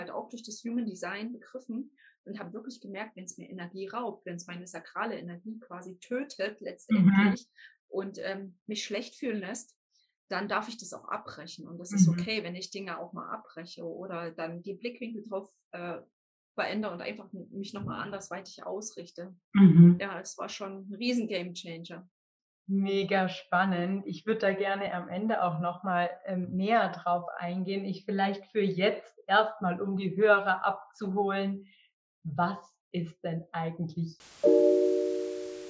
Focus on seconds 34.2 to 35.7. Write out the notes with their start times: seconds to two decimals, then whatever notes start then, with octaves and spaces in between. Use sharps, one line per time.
34.44 D#4 F#4 A#4 D5